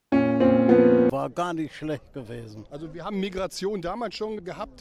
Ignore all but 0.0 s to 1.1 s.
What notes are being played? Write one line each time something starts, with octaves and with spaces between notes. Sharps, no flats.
A#2 C#4
A#2 C4
F3 B3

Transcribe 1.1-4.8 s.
War gar nicht schlecht gewesen. Also wir haben Migration damals schon gehabt.